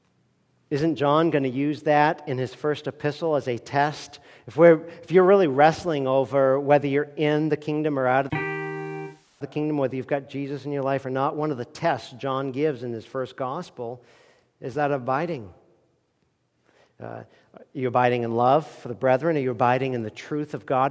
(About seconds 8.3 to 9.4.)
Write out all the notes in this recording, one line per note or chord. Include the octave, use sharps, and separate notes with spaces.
D#3 G4